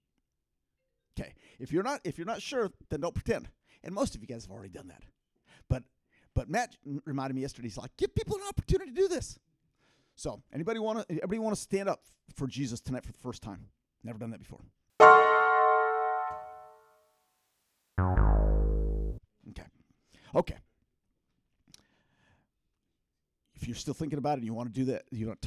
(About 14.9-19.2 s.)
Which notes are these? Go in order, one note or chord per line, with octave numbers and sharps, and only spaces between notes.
A4 D#5 F#5 C6 C#6 F6
F#2
G#1